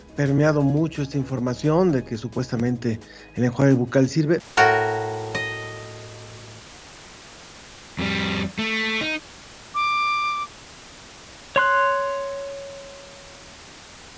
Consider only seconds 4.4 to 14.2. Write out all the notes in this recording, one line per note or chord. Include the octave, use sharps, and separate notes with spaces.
A2 F#4 A#4
D#5
F2 G3
A3
D#4
D6
C#5 C6 F#6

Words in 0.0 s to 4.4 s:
permeado mucho esta información de que supuestamente el enjuague bucal sirve.